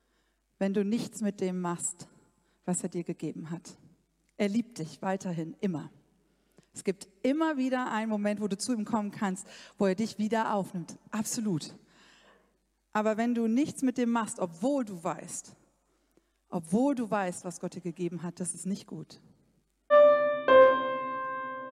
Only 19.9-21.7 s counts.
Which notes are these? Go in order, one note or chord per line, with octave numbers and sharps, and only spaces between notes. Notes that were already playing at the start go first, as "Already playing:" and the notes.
Already playing: D5
C5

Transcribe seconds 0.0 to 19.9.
wenn du nichts mit dem machst, was er dir gegeben hat. Er liebt dich weiterhin immer. Es gibt immer wieder einen Moment, wo du zu ihm kommen kannst, wo er dich wieder aufnimmt. Absolut. Aber wenn du nichts mit dem machst, obwohl du weißt, obwohl du weißt, was Gott dir gegeben hat, das ist nicht gut.